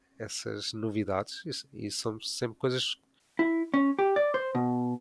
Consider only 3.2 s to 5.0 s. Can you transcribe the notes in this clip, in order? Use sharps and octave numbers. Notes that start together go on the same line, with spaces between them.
E4
C#4
G4
D5
C5
B2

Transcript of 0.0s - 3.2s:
essas novidades e, e são sempre coisas,